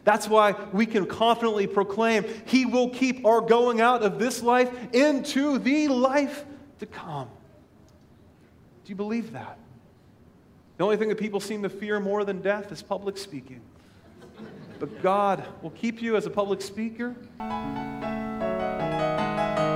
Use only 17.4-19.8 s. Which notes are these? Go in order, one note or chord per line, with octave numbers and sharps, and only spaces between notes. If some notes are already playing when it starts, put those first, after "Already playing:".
Already playing: A3 F#5 A5
G#5 B5
C#3
F#5 A5
A3 E5 G#5
F#3 C#5 E5
D#5 F#5
D#3 E5 G#5
G#5
D#5 F#5
G#3 F#5 A5
E5 G#5
D#3 D#5 F#5